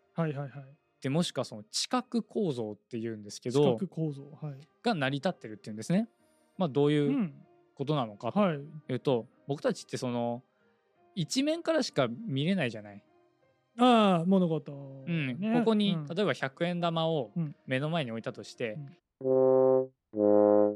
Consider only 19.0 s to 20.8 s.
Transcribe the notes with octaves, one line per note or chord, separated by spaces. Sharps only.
C3
G#2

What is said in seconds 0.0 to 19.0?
はいはいはい。でもしくはその知覚構造っていうんですけ四ど角構造はい、が成り立ってるっていうんですね。まあ、どうう、いうん。ことなのかとはい。いうと、僕たちってその一面からしか見れないじゃない。ああ物事、うん。ね。ここに、うん。例えば100円玉をうん。目の前に置いたとして、うん。